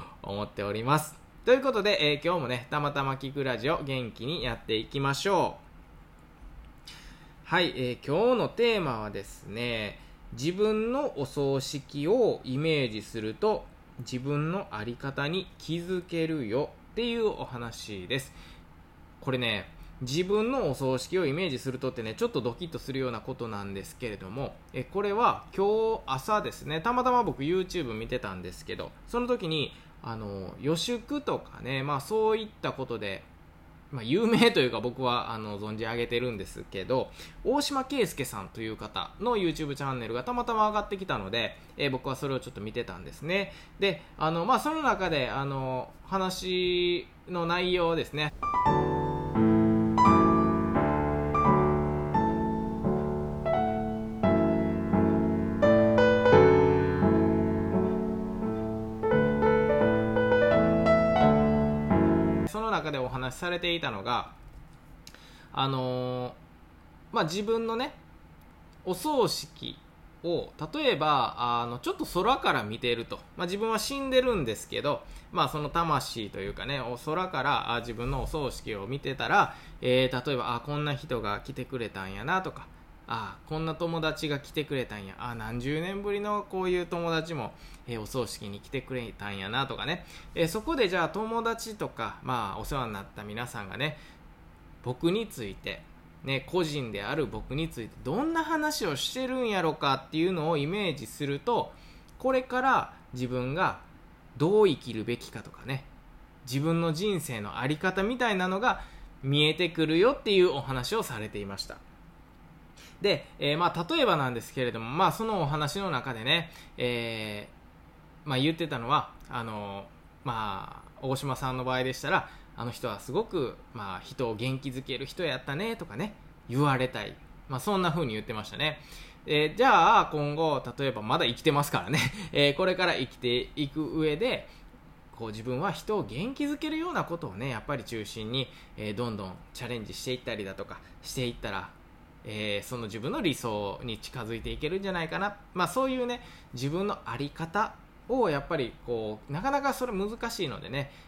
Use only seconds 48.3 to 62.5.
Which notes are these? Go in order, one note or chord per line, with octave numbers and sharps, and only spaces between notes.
D6
B5
E2 D3 F#3 A5
A2 E3 A3
B5
F#2 E3 A3 D6
D2 D3 A3
D6
D2 D3 F#3 B5
F#2 E3 A3 A5
D2 D3 F#3
E5
A2 A3 F#5
F#2 E3 A3 E5
F#2 E3 A3
A2 A3 D5
B4
B4
F#2 D3 F#3 A4
F#2 E3 A3
F#2 F#3 A3
A2 A3
A4
D2 D3 A3 B4
A4
B4
D5
A2 A3 B4
B4
B4
D5
E2 E3 A3 E5
E5
F#5
D2 D3 A3 E5
F#2 E3 A3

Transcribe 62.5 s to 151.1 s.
その中でお話しされていたのがあのまあ、自分のねお葬式を例えばあのちょっと空から見ていると、まあ、自分は死んでるんですけど、まあ、その魂というかねお空からあ自分のお葬式を見てたら、えー、例えばあこんな人が来てくれたんやなとかあこんな友達が来てくれたんやあ何十年ぶりのこういう友達も、えー、お葬式に来てくれたんやなとかね、えー、そこでじゃあ友達とか、まあ、お世話になった皆さんがね僕についてね、個人である僕についてどんな話をしてるんやろかっていうのをイメージするとこれから自分がどう生きるべきかとかね自分の人生の在り方みたいなのが見えてくるよっていうお話をされていました。で、えー、まあ例えばなんですけれども、まあ、そのお話の中でね、えー、まあ、言ってたのはあのまあ大島さんの場合でしたらあの人はすごく、まあ、人を元気づける人やったねとかね言われたい、まあ、そんな風に言ってましたね。えー、じゃあ今後例えばまだ生きてますからね、えー、これから生きていく上でこう自分は人を元気づけるようなことをねやっぱり中心に、えー、どんどんチャレンジしていったりだとかしていったら、えー、その自分の理想に近づいていけるんじゃないかな、まあ、そういうね自分の在り方をやっぱりこうなかなかそれ難しいのでね